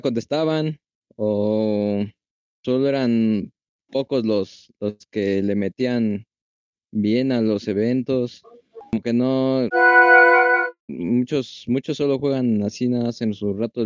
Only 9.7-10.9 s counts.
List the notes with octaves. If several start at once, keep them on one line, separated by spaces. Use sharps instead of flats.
F4 B4 F#5 F#6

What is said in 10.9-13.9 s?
muchos, muchos solo juegan así nada en sus ratos